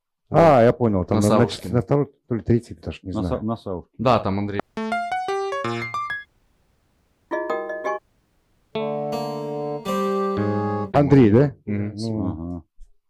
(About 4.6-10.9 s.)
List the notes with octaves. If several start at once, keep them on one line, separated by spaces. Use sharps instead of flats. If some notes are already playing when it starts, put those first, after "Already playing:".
A3
F5
F#5
G4
C#5
A#2
C7
D6
G#6
E4 F4 G#4 D#5
F#4 A#4 D#5 G5 D#6
D#5
F#4 G4 D#5 G#5 C#6
D3 A3
A#3
G3 C4 G4
G#2 G#4 C#5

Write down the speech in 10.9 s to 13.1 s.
Андрей, да? Мгм. Ну, Ага.